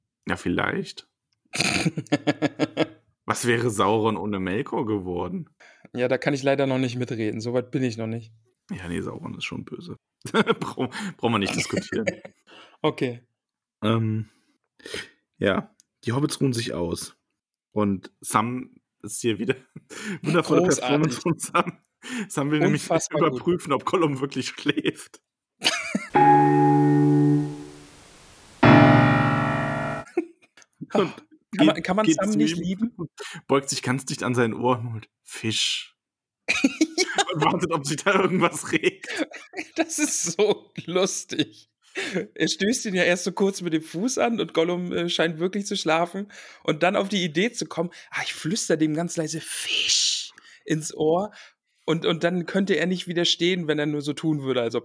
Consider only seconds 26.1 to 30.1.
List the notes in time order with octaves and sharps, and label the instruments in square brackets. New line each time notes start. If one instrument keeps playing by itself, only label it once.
[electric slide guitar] D3 F#4 G#5
[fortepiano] A1 D2 B2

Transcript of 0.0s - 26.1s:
Ja, vielleicht. Was wäre Sauron ohne Melkor geworden? ja, da kann ich leider noch nicht mitreden. Soweit bin ich noch nicht. Ja, nee, Sauron ist schon böse. Brauchen wir nicht diskutieren. Okay. ähm, ja, die Hobbits ruhen sich aus. Und Sam ist hier wieder wundervolle Großartig. Performance von Sam. Sam will nämlich Unfassbar gut. überprüfen, ob Gollum wirklich schläft.